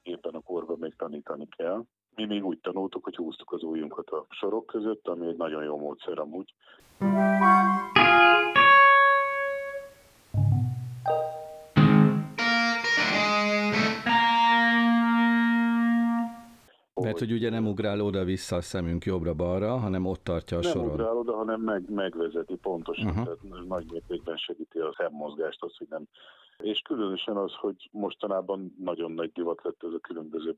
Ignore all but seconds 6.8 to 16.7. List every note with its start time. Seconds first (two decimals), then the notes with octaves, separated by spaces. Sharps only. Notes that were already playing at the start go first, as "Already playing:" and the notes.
7.02 G3 F4
7.13 G4 E5
7.41 F4 F#5 B5 C#6 G6
7.64 C6
7.96 F4 G#4
8.56 C#5
10.34 G#2 C#3
10.52 B2
11.06 A#4 D#5 G5
11.77 D#3 G#3 C4
12.39 A#4 F5
12.84 A#4
12.97 A2 D4
13.13 G#3
13.72 C2 A3
14.06 A#3 A#5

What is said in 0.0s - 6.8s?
éppen a korban még tanítani kell. Mi még úgy tanultuk, hogy húztuk az ujjunkat a sorok között, ami egy nagyon jó módszer amúgy.